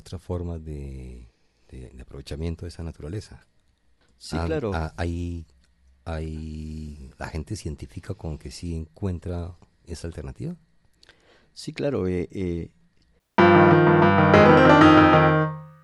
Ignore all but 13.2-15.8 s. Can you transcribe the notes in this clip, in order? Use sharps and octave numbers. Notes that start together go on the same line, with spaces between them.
G2 F3
D#3
D#3
G2
G2
D#3
F2 G#3
B3
D#3
C4
D#3 D4
F2 D#4
F2
D#3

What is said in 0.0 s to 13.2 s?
otras formas de, aprovechamiento de esa naturaleza. Sí, claro. hay, hay la gente científica con que sí encuentra esa alternativa. Sí, claro. Eh, eh,